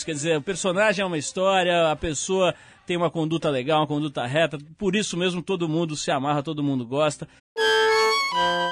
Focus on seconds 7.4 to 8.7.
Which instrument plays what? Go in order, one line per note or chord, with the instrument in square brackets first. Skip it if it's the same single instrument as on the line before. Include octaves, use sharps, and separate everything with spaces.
[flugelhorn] A4 [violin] G6 G#6
[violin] C#6
[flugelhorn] F3 [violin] B5 G6